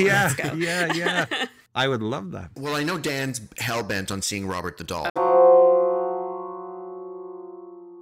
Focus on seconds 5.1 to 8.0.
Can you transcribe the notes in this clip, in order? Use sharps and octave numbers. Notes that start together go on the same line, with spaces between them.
F3 F#3 C5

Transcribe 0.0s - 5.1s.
Yeah, Let's go. yeah, yeah. I would love that. well, I know Dan's hell bent on seeing Robert the Doll.